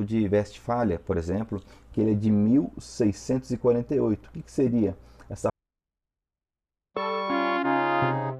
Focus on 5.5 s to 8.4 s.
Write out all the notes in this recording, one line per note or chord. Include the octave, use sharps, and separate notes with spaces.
G3 A4 C#6
C#4 F4
C#3 D#4 F4 G#4
C3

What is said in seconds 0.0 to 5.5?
de Westfália, por exemplo, que ele é de 1648. O que, que seria essa